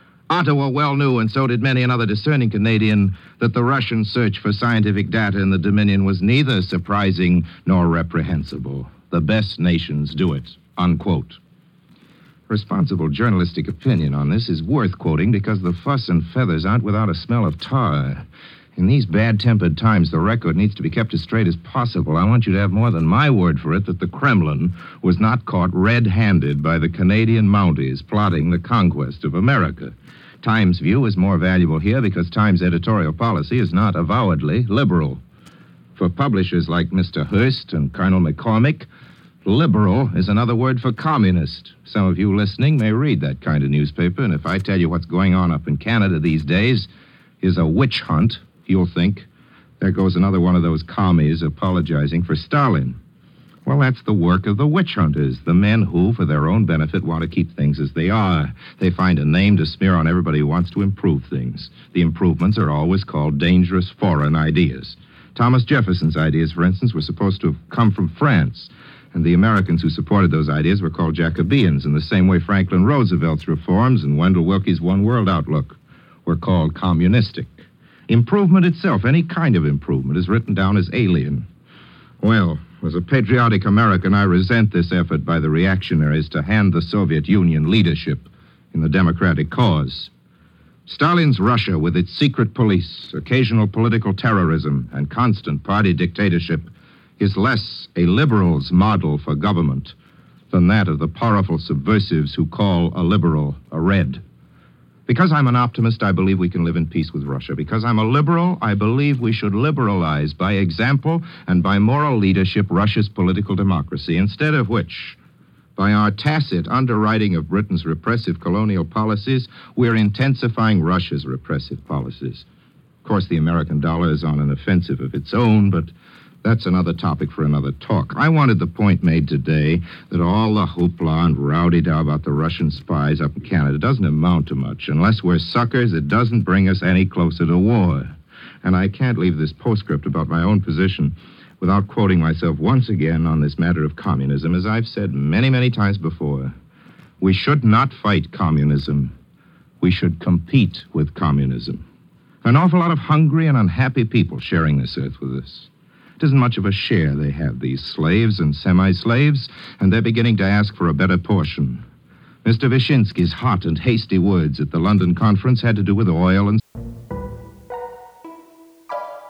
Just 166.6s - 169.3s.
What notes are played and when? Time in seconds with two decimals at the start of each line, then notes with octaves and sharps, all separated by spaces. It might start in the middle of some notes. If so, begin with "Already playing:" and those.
166.75 A1 A#2
167.11 A1 D2 A2 G3 B4
167.70 B4 F#5 A#5
168.24 E4
168.89 D5 D#5 F5 G#5 B5 D6